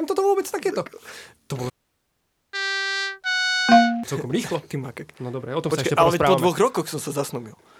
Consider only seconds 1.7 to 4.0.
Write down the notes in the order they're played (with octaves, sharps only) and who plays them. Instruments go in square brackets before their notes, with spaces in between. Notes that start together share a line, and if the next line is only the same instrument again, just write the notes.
[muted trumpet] G4
F#5
[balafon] A#3 F5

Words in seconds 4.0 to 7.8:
celkom rýchlo. Ty makek. No dobre, o tom Počkej, sa ešte ale po dvoch rokoch som sa zasnúbil.